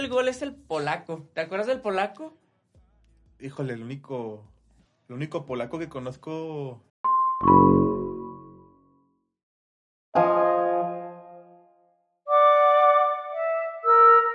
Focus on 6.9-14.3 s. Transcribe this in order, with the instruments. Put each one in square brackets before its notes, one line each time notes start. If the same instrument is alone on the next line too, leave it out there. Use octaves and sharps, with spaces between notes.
[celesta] C6
[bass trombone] F#1 [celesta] B5 C#6
[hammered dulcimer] F3 G#5 [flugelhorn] D#5
[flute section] D5 F#5 D6
E5
A#4 E6